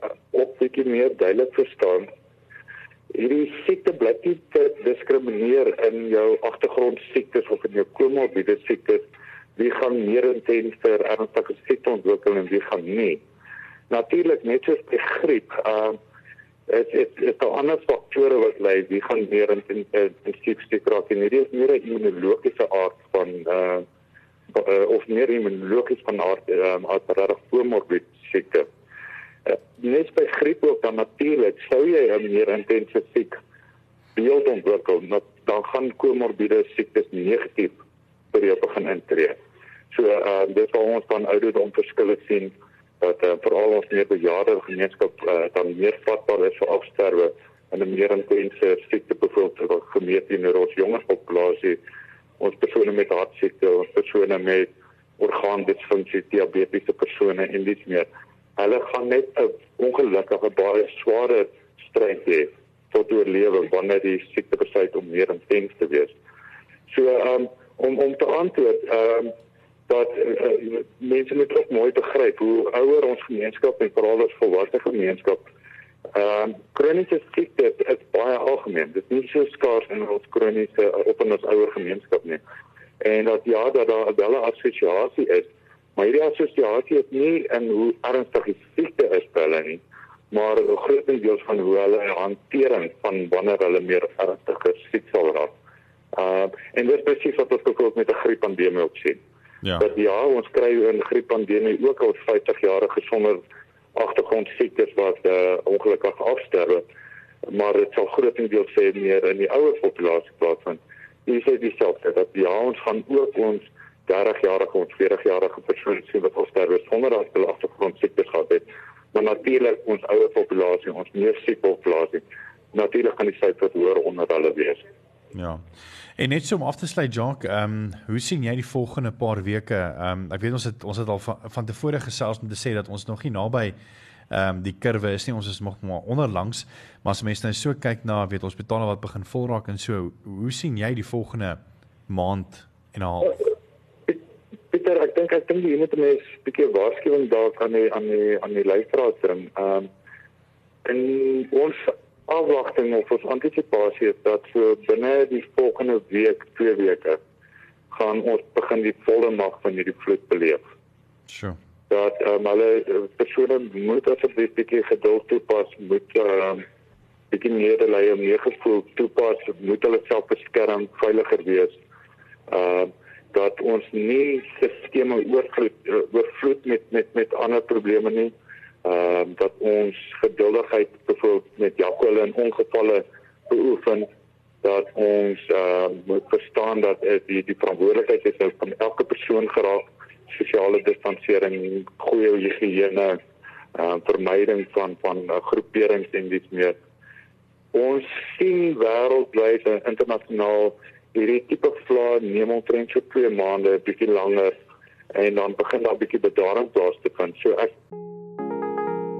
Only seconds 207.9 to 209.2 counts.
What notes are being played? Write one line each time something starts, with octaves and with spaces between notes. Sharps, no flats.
F3 G#4
G#3 C#4 F4 G#4
A#4
G#4
G#4
F3 A#4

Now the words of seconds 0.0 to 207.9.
op bietjie meer duidelik verstaan. Hierdie siekte bly nie te diskrimineer in jou agtergrondsiektes of in jou komorbiede siektes. Wie gaan meer intens vir ernstige siekte ontwikkel en wie gaan nie? natuurlik net soos by griep, ehm uh, is dit is ander faktore wat lei wie gaan meer in in, in siekte raak en hierdie is meer 'n immunologiese aard van uh, of meer immunologies van aard um, as regtig komorbid siekte. Net by griep ook dan natuurlik sou jy 'n meer intense siek beeld ontwikkel, dan gaan komorbide siektes negatief vir jou begin intree. So uh dit sal ons van ouderdom verskille sien dat uh, veral ons meer bejaarde gemeenskap uh, dan meer vatbaar is vir afsterwe en 'n meer intense siekte byvoorbeeld gemeet in ons jonger populasie ons persone met hartsiekte ons persone met orgaandisfunksie diabetiese persone en dis meer hulle gaan net 'n ongelukkige baie sware stryd hê tot oorlewe wanneer die siekte besluit om meer intens te wees so um, om om te antwoord um, dat uh, mense moet ook mooi begryp hoe ouer ons gemeenskap en veral ons volwasse gemeenskap ehm uh, kroniese siekte is baie algemeen. Dit is nie so skaars in ons kroniese op in ons ouer gemeenskap nie. En dat ja, dat daar 'n belle assosiasie is, maar hierdie assosiasie is nie in hoe ernstig die siekte is by hulle nie, maar 'n groot deel van hoe hulle hantering van wanneer hulle meer ernstige siek sal raak. Uh, en dit is presies wat ons gekoop met 'n grieppandemie ook sien. Ja. Dat ja, ons kry 'n grieppandemie ook al 50 jaar gesonder agtergrondsiektes wat uh, ongelukkig afsterwe. Maar dit sal grootendeels sê meer in die ouer populasie plaasvind. Dis sê dieselfde dat ja, ons gaan ook ons 30-jarige of 40-jarige persone sien wat afsterwe sonder dat hulle agtergrondsiektes gehad het. Maar natuurlik ons ouer populasie, ons meer siek populasie, natuurlik gaan die syfers hoër onder hulle wees. Ja. En net so om af te sluit Jacques, ehm um, hoe sien jy die volgende paar weke? Ehm um, ek weet ons het ons het al van, van tevore gesels om te sê dat ons nog nie naby ehm um, die kurwe is nie. Ons is nog maar onderlangs, maar as mense nou so kyk na weet hospitale wat begin vol raak en so, hoe sien jy die volgende maand en 'n half? Dink ek dink jy moet net 'n bietjie waarskuwing daar kan nie aan die aan die luisteraars bring. Ehm um, en ons afwagting of ons antisipasie is dat so binne die volgende week, twee weke gaan ons begin die volle mag van hierdie vloed beleef. Sure. Dat um, hulle eh, persone moet asseblief bietjie geduld toepas, moet ehm uh, bietjie meer lei om meer gevoel toepas, moet hulle self beskerm, veiliger wees. Ehm uh, dat ons nie sisteme oorvloed eh, oorvloed met met met ander probleme nie ehm uh, dat ons geduldigheid byvoorbeeld met Jakolle in ongevalle beoefen dat ons uh, moet verstaan dat uh, die die verantwoordelikheid is van elke persoon geraak sosiale distansering, goeie higiëne, uh, vermyding van van uh, groeperings en dis meer. Ons sien wêreldwyd en internasionaal hierdie tipe vlae neem omtrent so 2 maande, bietjie langer en dan begin daar bietjie bedaring plaas te vind. So ek